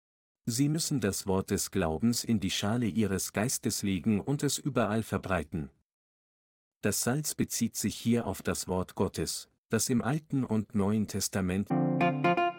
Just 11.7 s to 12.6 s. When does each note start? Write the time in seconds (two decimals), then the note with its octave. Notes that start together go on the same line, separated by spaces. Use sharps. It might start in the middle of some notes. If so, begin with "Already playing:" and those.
Already playing: D3 F3 C4
12.01 F3 F4
12.24 F3 F4
12.37 F4